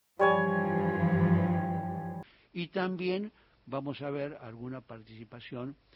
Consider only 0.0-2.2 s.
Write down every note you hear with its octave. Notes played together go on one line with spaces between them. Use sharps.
G2 E3 F3 G3 C#5 G#5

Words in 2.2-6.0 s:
Y también vamos a ver alguna participación